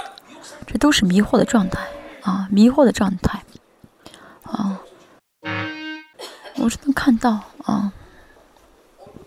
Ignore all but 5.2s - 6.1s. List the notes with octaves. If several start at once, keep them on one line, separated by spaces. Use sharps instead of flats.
G#2 D#3 F#3 D#4